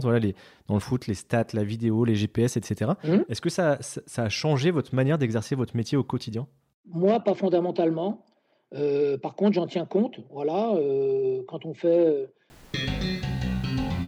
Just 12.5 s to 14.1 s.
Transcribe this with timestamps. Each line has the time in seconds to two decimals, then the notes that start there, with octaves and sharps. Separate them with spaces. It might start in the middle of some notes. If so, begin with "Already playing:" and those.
12.74 C3
12.87 G1
13.01 F#3
13.23 C2
13.41 B1
13.64 C3
13.77 E1
13.90 F2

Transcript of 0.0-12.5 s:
Voilà, les, dans le foot, les stats, la vidéo, les GPS, etc. Mmh. Est-ce que ça, ça, a changé votre manière d'exercer votre métier au quotidien? Moi, pas fondamentalement. Euh, par contre, j'en tiens compte. Voilà, euh, quand on fait